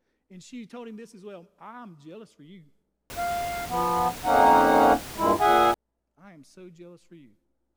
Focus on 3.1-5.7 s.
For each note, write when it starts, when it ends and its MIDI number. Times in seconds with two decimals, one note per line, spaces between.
3.18 3.64 77
3.69 4.08 53
3.69 4.08 59
4.25 4.93 41
4.25 4.93 58
4.25 4.93 61
4.25 4.93 63
4.25 4.93 78
5.18 5.33 43
5.18 5.33 46
5.18 5.33 56
5.18 5.33 64
5.41 5.70 46
5.41 5.70 68
5.41 5.70 76
5.41 5.70 78
5.41 5.70 80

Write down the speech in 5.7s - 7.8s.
I am so jealous for you.